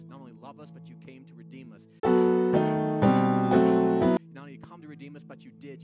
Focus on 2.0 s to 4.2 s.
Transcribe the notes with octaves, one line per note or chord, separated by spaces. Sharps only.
F#3 B3 F#4 A4
D#3 A3 D#4
B2 G3 C4
F#3 A3 C4 F#4
F#3 B3 E4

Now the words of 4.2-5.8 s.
Not only come to redeem us, but you did.